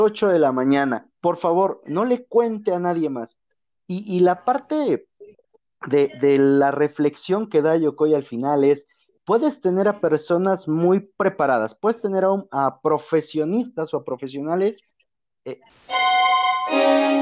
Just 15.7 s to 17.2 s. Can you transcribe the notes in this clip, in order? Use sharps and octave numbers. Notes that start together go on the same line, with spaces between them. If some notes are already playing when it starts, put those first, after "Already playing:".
F#5 C6
C#4 D#4 G4 D#5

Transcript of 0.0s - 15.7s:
8 de la mañana. Por favor, no le cuente a nadie más. Y, la parte de, la reflexión que da Yokoi al final es, puedes tener a personas muy preparadas, puedes tener a, profesionistas o a profesionales eh,